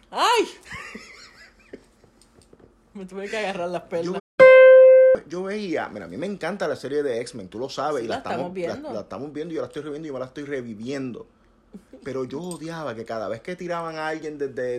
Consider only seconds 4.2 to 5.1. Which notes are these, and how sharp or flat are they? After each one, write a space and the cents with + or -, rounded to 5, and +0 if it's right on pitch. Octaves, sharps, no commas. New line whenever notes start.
C5 -10